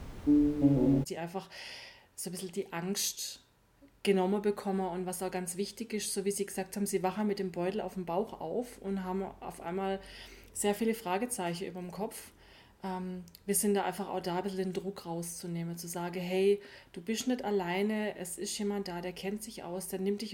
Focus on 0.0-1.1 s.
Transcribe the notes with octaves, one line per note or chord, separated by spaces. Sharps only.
D3
C#3
B2
C#3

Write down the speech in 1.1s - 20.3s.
die einfach so ein bisschen die Angst genommen bekommen. Und was auch ganz wichtig ist, so wie Sie gesagt haben, Sie wachen mit dem Beutel auf dem Bauch auf und haben auf einmal sehr viele Fragezeichen über dem Kopf. Ähm, wir sind da einfach auch da, ein bisschen den Druck rauszunehmen, zu sagen, hey, du bist nicht alleine, es ist jemand da, der kennt sich aus, der nimmt dich